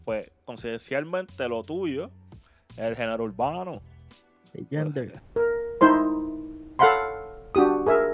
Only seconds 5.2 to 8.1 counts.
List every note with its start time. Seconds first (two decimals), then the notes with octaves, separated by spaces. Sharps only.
5.36 A#4
5.81 D#4 E4 C5 C6
6.79 A4 C#5 F5 F#5 B5 C6
7.55 D4 F#4 G4 D#6
7.86 G#4 A#4 E5